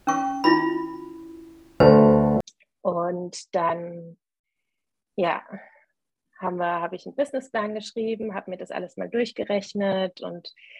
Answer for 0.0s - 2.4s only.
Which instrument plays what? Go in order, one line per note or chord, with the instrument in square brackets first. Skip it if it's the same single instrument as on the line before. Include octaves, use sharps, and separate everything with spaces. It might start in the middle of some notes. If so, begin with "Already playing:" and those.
[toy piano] C#4 C#6
E4 F4 B5
[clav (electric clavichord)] D2 A3 B4 [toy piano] C5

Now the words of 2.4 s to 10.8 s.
Und dann, ja, haben wir, habe ich einen Businessplan geschrieben, habe mir das alles mal durchgerechnet und